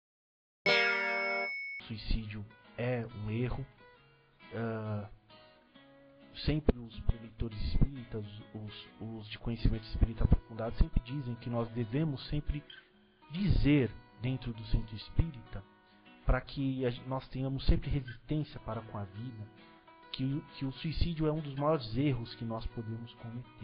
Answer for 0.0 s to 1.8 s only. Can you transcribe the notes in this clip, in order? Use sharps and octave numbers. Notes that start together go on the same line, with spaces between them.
G3 A#3 C#7